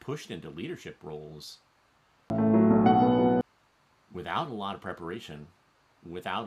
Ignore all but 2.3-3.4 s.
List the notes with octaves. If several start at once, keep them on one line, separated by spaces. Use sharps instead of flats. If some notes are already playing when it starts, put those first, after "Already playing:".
Already playing: A1 A2 F5
A3
F#3
B1
B2 F#5
B3
F#3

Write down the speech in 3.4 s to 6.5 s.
without a lot of preparation, without